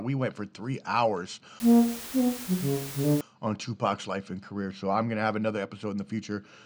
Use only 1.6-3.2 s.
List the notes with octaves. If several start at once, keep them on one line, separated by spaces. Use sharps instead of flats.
A#3
C4
B3
F#3
C#3
C#3
D3